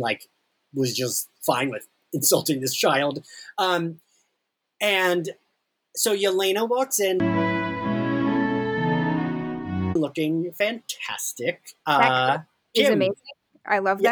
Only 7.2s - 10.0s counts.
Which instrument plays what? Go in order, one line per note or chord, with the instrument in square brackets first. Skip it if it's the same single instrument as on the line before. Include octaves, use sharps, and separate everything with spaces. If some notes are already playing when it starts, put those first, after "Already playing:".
Already playing: [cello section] A2 F#3 C#4 E4
B4
B2 G#3 C#4 E4
A4
C#3 E3 B3 D#4
F#4
F#2 D#3 F#4